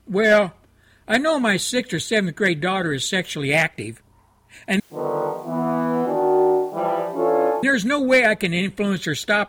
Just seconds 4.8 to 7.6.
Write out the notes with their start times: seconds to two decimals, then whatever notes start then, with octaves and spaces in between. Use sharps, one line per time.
4.93 D3 D#3 F3 G3 B3
5.45 E3 B3
6.06 D#3 D4 F#4
6.73 E3 F3 G3
7.14 E3 C#4 D4 F4 A4